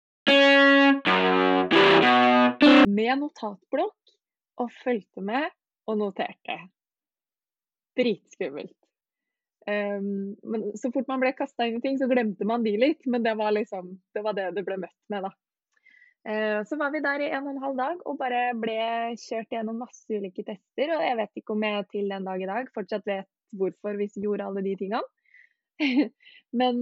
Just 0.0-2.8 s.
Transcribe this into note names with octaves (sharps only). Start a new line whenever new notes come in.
C#4
F#2
E3 G3
B2
C4 D4